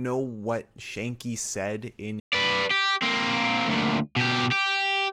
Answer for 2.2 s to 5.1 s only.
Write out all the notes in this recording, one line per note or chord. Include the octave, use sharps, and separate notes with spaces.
B4 D5
G4
A#3 C4
D2 A#2
B2 G4
G4